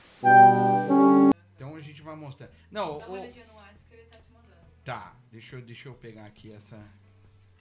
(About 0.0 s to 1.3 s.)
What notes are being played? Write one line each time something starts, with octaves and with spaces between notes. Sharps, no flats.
B2 G3 B3 D4 G5
G5
D3 G3 C#4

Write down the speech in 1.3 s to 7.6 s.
Então a gente vai mostrar. Não, Dá o- Tá, deixa eu, deixa eu pegar aqui essa.